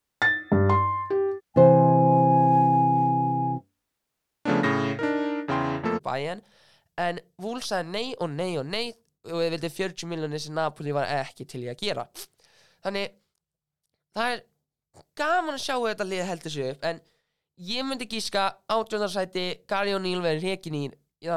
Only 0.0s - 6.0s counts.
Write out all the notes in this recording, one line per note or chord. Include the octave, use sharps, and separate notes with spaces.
A6
G2
C6
G4
C3 E3 C5 G#5
C#3 F3 A3 B3 C#4 D4
A2 C#3 A#6
D4 D#4 A#4
E2 C#3 E4 G5 C6
F2 F3 A3 A#3 A4